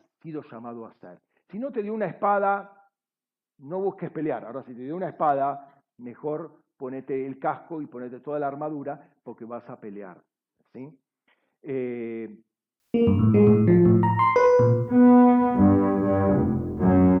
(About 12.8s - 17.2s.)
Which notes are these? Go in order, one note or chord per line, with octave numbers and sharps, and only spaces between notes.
A#3
G2
A2
G#3
A2
F3
A2
A#5
C6
B4
A#2
B3
G2
G2
F1
F#2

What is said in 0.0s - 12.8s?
sido llamado a hacer. Si no te dio una espada, no busques pelear. Ahora, si te dio una espada, mejor ponete el casco y ponete toda la armadura porque vas a pelear. ¿sí? Eh,